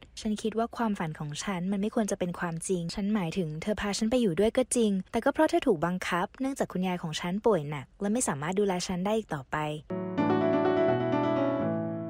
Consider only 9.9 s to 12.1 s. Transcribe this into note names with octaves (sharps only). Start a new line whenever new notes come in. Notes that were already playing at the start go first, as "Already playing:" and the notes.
Already playing: A2 E3 F#3
A2 E3 D4
F#4
E4
D4
F#4
E4
B2 F#4
E4
D4
E4
C#4
A2 E3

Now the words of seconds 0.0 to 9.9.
ฉันคิดว่าความฝันของฉันมันไม่ควรจะเป็นความจริง ฉันหมายถึงเธอพาฉันไปอยู่ด้วยก็จริง แต่ก็เพราะเธอถูกบังคับ เนื่องจากคุณยายของฉันป่วยหนัก และไม่สามารถดูแลฉันได้อีกต่อไป